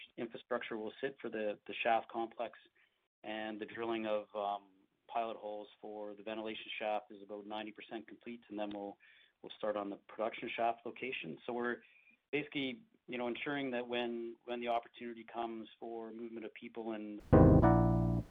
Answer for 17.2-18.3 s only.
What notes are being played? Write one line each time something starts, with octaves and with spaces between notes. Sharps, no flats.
G#1 E2 C3 D#3 B4 C5
A#1 E4 D5 F#5 A#5